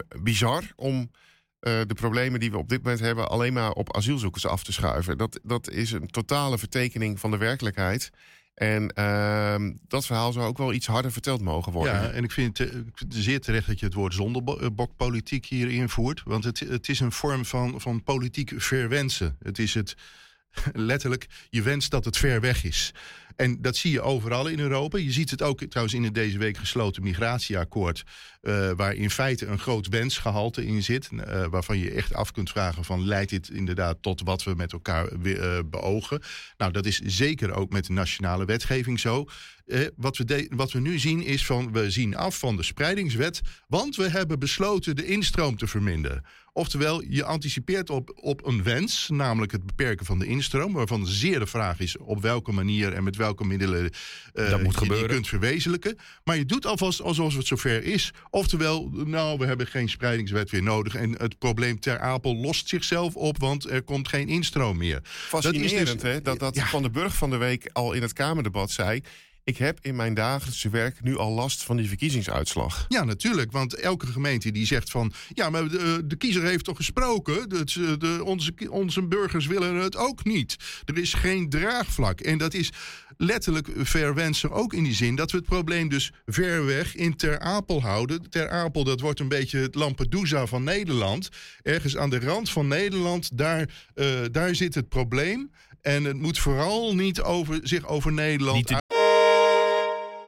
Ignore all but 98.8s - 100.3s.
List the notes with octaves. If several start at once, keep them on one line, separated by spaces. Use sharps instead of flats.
G#3 A#4